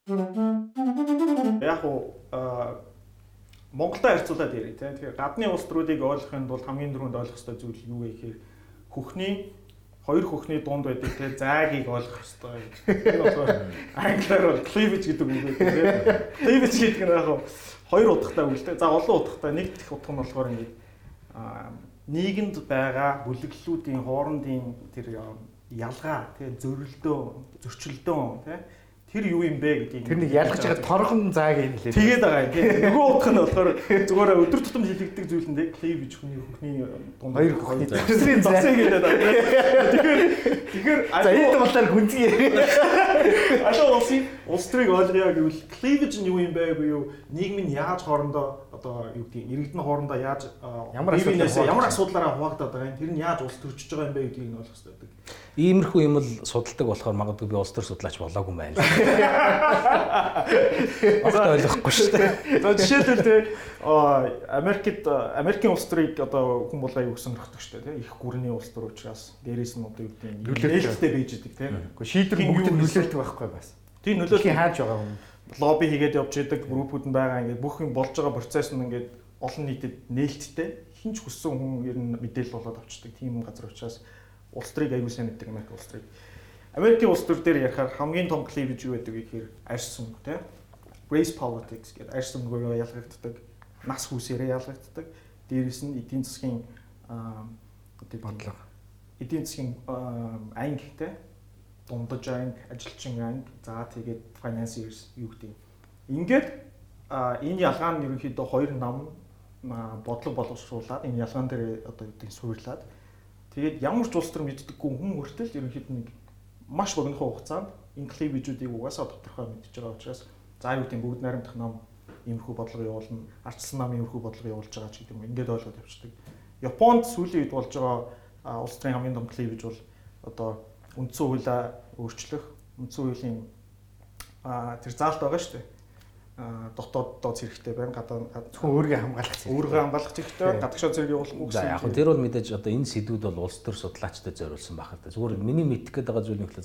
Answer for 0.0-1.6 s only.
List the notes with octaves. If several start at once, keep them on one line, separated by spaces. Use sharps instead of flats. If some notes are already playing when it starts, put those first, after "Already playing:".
G3
F#3
A3
C4
B3
D4
D4
E4
D4
C4
A3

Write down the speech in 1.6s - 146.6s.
Яг уу Монголтой харьцуулаад ярив тийм. Тэгэхээр гадны улс төрүүдийг ойлгохын тулд хамгийн түрүүнд ойлгох ёстой зүйл юу вэ гэхээр хөхний хоёр хөхний дунд байдаг те заагийг ойлгох хэрэгтэй. Энэ болохоор англиар бол cleavage гэдэг үг байдаг те. Cleavage гэдэг нь яг хоёр удахтай үг л те. За олон удахтай нэг дэх утга нь болохоор ингээд нийгэмд байгаа бүлэглэлүүдийн хоорондын тэр ялгаа тий зөрөлдөө зөрчилдөөн тий тэр юу юм бэ гэдгийг тэр нэг ялгаж байгаа торгон зааг юм лээ. Тэгээд байгаа юм тий. Нөгөө утга нь болохоор зүгээр өдөр тутам хилэгдэх зүйл нь клейвж хүний хөхний дунд хоёр хөхний зэсрийн зацыг гэдэг. Тэгэхээр тэгэхээр за энэ болохоор гүнзгий яриа. Алуу улсын улс төрийг ойлгоё гэвэл клейвж нь юу юм бэ буюу нийгэм нь яаж хоорондоо одоо юу гэдэг иргэдэн хоорондоо яаж ямар асуудал ямар асуудлаараа хуваагдаад байгаа юм тэр нь яаж улс төрчж байгаа юм бэ гэдгийг нь ойлгох хэрэгтэй байдаг. Иймэрхүү юм л судалдаг болохоор магадгүй би улс төр судлаач болоогүй байна. Огт ойлгохгүй шүү дээ. За жишээлбэл те Америкт Америкийн улс төрийг одоо хүн болгоо юу сонирхдаг шүү дээ. Их гүрний улс төр учраас дээрээс нь одоо юу гэдэг нь нөлөөлөлттэй байж идэг те. Гэхдээ шийдвэр бүгд нөлөөлдөг байхгүй бас. Тийм нөлөөлөл хааж байгаа юм. Лобби хийгээд явж идэг группүүд нь байгаа ингээд бүх юм болж байгаа процесс нь ингээд олон нийтэд нээлттэй хинч хүссэн хүн ер нь мэдээлэл болоод авчдаг тийм газар учраас улс төрийг аягүй сайн мэддэг Америк улс төрийг. Америкийн улс төр дээр ярихаар хамгийн том клевэж юу байдаг гэхээр арьс сүнг тийм race politics гэдэг арьс сүнгөөр ялгагддаг, нас хүүсээрээ ялгагддаг. Дээрээс нь эдийн засгийн бодлого. Эдийн засгийн анги тийм дундаж анги, ажилчин анги, за тэгээд financiers юу гэдэг. Ингээд энэ ялгаа нь ерөнхийдөө хоёр нам бодлого боловсруулад энэ ялгаан дээр одоо юу гэдэг суурлаад Тэгээд ямар ч улс төр мэддэггүй хүн хүртэл ерөнхийдөө нэг маш богинохон хугацаанд энэ клевижүүдийг угаасаа тодорхой мэдж байгаа учраас за юу гэдэм бүгд найрамдах ном иймэрхүү бодлого явуулна, арчсан нам иймэрхүү бодлого явуулж байгаа ч гэдэг юм ингээд ойлгоод явчихдаг. Японд сүүлийн үед болж байгаа улс төрийн хамгийн том клевиж бол одоо үндсэн хуулиа өөрчлөх, үндсэн хуулийн тэр заалт байгаа шүү дээ дотоод дооц хэрэгтэй байна. Гадаа зөвхөн өөрийгөө хамгаалах хэрэгтэй. Өөрийгөө хамгаалах хэрэгтэй. Гадагшаа зэрэг явуулахгүй гэсэн. За яг нь тэр бол мэдээж одоо энэ сэдвүүд бол улс төр судлаачтай зориулсан байх л да. Зүгээр миний мэдэх гээд байгаа зүйл нь хэлээ.